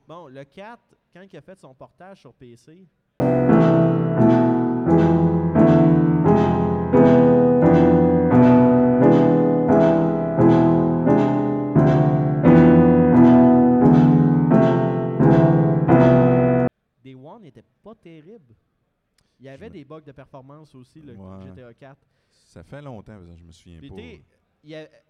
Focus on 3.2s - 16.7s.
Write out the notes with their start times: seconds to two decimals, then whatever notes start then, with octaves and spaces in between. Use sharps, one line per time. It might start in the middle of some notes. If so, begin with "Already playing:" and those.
Already playing: C2 C3 F3 B3 D4
3.49 C2 C3 E3 A3
4.17 B2 A3 E4
4.86 F2 E3 G#3
5.55 E2 D3 A3 E4
6.24 F2 C3 G#3
6.93 C3 E3 G#3 B3
7.62 F2 E3 B3 D4
8.30 C2 B2 B3
8.99 C3 E3 G#3 B3 D4
9.68 C2 C3 E3 G#3
10.38 E2 B2 G#3 C4 E4
11.05 C3 G#3 D4
11.75 D2 C3 F3
12.43 F2 E3 B3 D4
13.12 C2 B2 B3 E4
13.81 E2 D3 G#3
14.50 C3 F3 A3
15.19 D2 C3 E3 G#3
15.88 C2 C3 F3 B3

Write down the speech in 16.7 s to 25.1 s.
Day One n'était pas terrible. Il y avait me- des bugs de performance aussi, le Ouais. GTA 4. Ça fait longtemps, je me souviens Puis pas. t'sais, il y a-